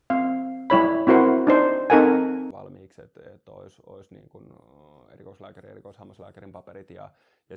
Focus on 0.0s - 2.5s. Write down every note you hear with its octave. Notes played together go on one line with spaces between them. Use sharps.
C4 F5
G3 E4 C#5 B5
C4 E4 F#4 A#4 C5 F#5
D4 D#4 C5
C4 D#4 A4 A#4 F#5 G#5